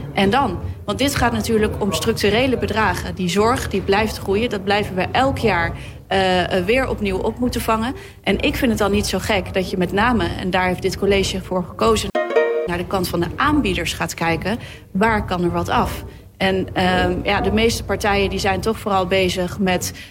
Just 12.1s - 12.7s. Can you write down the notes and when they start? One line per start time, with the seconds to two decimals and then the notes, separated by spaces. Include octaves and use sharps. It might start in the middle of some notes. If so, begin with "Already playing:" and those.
12.15 F4 D#5
12.30 C#5
12.36 A#4 D#5